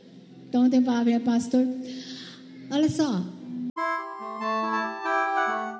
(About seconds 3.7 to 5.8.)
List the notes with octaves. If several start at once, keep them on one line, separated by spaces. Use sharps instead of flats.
E4 C6
G4
A3
A3 A5
E4
A5
G4
E4 G5
G4
F#5
A3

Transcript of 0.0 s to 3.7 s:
Então tem palavra, pastor. Olha só.